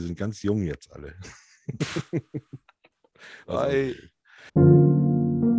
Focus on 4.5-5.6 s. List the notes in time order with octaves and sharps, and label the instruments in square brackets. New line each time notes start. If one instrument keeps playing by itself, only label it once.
[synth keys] F#2 D3 F3 A#3 F4
A#3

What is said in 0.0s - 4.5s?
Die sind ganz jung jetzt alle. Also, Hi.